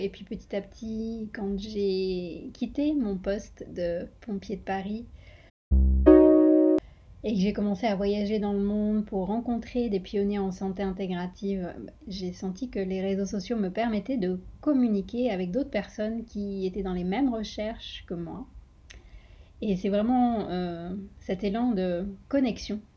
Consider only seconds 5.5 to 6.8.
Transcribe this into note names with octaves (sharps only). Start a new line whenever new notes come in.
C2
D#4 F#4 C#5 D#5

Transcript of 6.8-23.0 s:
et que j'ai commencé à voyager dans le monde pour rencontrer des pionniers en santé intégrative, j'ai senti que les réseaux sociaux me permettaient de communiquer avec d'autres personnes qui étaient dans les mêmes recherches que moi. Et c'est vraiment euh, cet élan de connexion